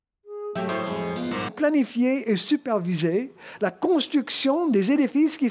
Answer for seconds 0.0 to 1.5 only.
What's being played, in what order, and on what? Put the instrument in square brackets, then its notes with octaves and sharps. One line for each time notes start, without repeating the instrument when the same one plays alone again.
[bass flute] G#4
[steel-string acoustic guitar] F#3 [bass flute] A3 [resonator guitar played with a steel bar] G4 E5
[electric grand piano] A2 [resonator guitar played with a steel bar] C5
[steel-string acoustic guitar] F2 [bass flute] G#3
[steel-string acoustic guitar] B3 F4
[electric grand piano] B1 G#2 [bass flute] D#4 [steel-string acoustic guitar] A#4 C5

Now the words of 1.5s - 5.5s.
planifié et supervisé la construction des édifices qui